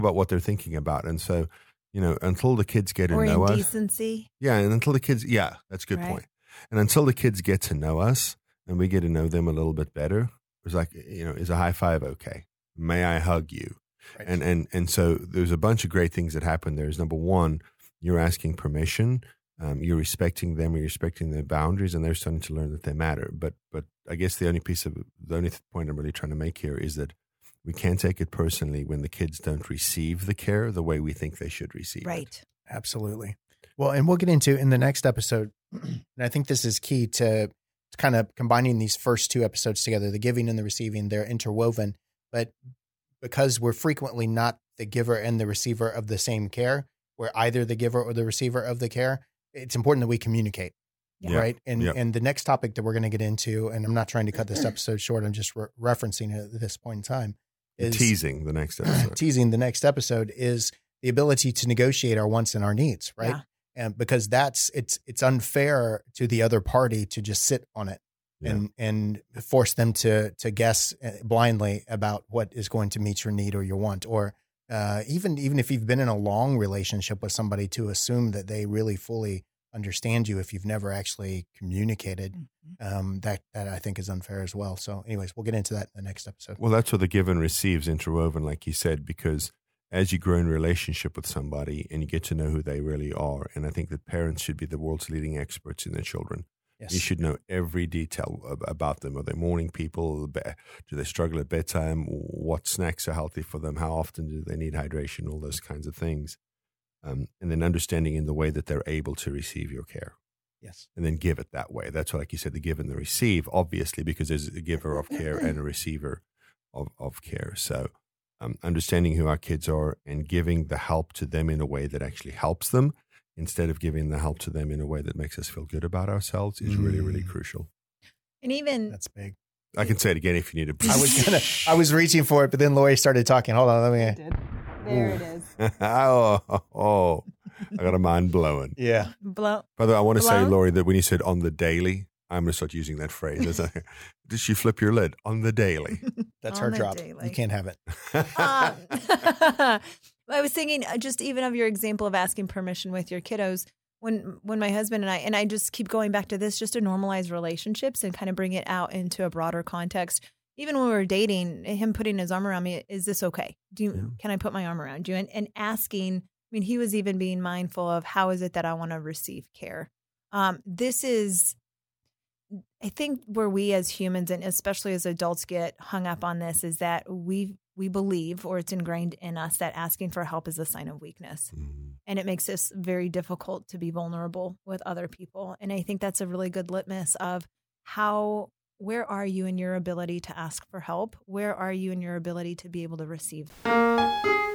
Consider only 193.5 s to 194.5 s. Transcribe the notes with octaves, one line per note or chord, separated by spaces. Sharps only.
A#3
G#5
G#4